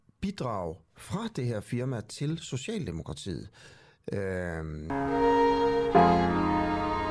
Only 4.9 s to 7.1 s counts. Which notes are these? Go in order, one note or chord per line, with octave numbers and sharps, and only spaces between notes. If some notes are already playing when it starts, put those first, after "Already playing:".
Already playing: C#2 C#3
A#4
F2 F3 G#3 F4 G#4
D#4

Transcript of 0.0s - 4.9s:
bidrag fra det her firma til Socialdemokratiet. Øh,